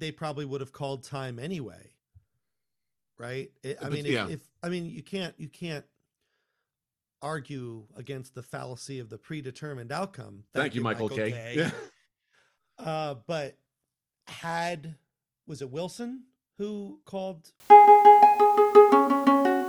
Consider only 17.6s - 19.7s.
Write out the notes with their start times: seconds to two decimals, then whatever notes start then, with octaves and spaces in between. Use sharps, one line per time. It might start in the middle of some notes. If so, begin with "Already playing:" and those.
17.70 G#4
17.87 G#4
18.05 G#4
18.22 G#5
18.39 G#4
18.57 G#4
18.75 G#4
18.92 C#4
19.10 C#4
19.27 C#4
19.45 F#4